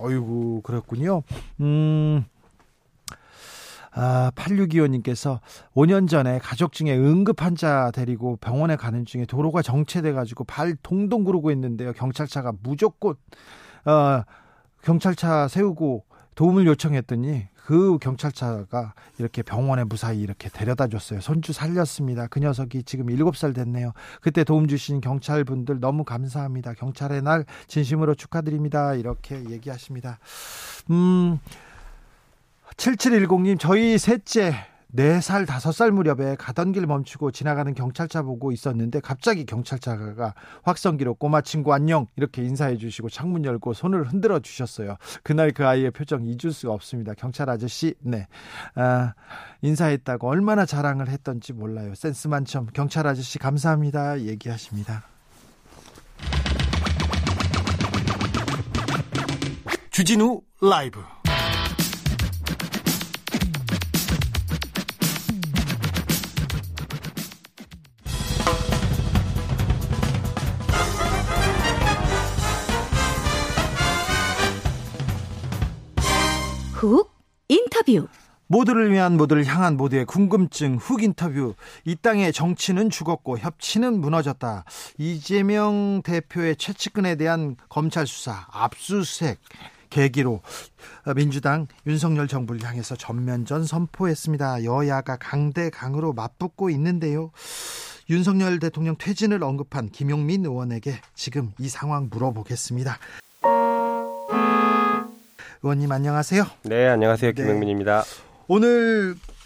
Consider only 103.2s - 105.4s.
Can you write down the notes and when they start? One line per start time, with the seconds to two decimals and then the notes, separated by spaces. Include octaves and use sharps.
103.44 A#3 C#5 A#5
104.31 A3 B3 G#4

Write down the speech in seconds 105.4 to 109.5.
의원님 안녕하세요. 네 안녕하세요. 네. 김용민입니다. 네. 오늘